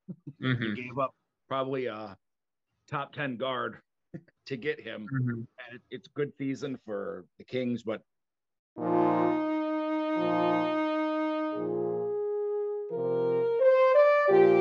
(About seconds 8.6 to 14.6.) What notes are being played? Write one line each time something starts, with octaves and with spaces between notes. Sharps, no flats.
A#2 F3 D#4
A#2 F3
A#2 F3 G#4
C3 F3 A#4
C5
D5
A#2 F3 G4